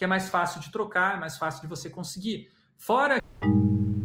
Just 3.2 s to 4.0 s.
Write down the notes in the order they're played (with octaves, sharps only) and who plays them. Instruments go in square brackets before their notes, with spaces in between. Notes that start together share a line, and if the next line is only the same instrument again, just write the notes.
[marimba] G2 A#2 G3 G#3 D#4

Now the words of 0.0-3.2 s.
é mais fácil de trocar, é mais fácil de você conseguir. Fora